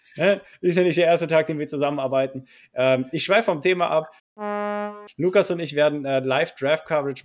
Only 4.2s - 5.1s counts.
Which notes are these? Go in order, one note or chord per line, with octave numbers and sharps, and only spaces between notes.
G#3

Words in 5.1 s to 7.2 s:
Lukas und ich werden äh, Live-Draft-Coverage